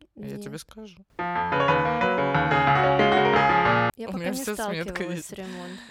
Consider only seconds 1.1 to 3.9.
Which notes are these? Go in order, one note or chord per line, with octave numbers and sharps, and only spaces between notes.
F3
F2
C#3 B4
C#5
D#2 B4
A#3
F#3 B4
C#3
D#2
C#3 G#4
C#2
F#4
C#4
G#3 F4
C#3 F#4
A#4
C#2 G#4
F3
A#2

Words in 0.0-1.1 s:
Нет. Я тебе скажу.